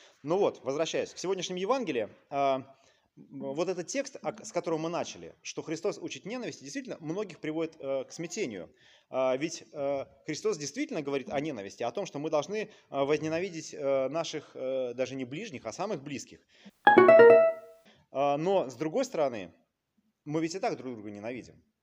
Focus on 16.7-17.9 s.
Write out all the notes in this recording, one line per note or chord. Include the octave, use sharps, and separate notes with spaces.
G#5
F#4
E5
A#4
E5